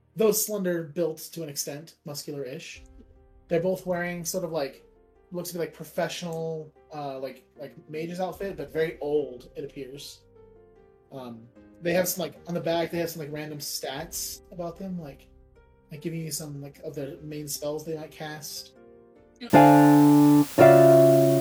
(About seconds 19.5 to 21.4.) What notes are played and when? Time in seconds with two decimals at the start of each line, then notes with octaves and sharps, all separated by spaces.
19.53 D3 D4 C5 F5 G#5
20.58 C#3 F4 F#4 D5 E5 F5